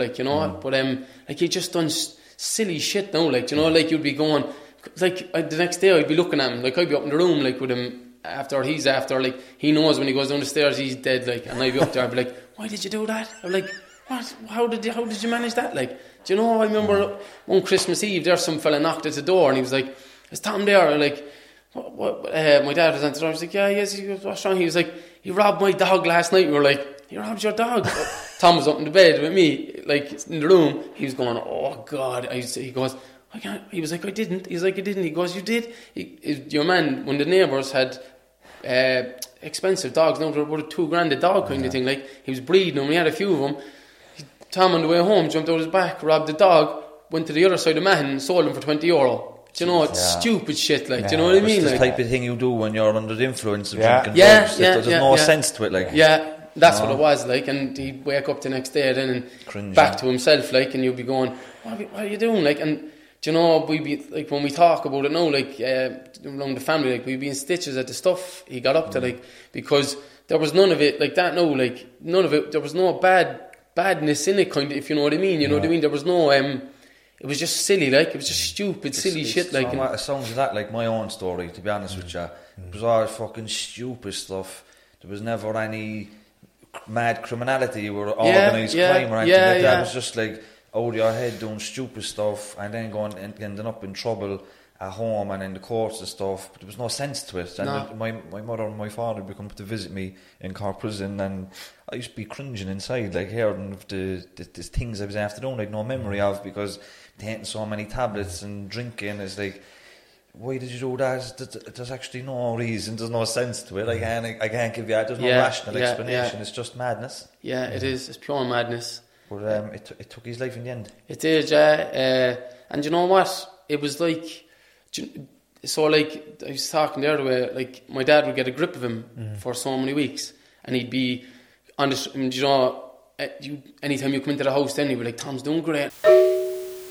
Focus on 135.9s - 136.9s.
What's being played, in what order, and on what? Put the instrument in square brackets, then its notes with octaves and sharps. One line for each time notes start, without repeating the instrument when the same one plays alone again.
[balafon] F#4 A4 D#5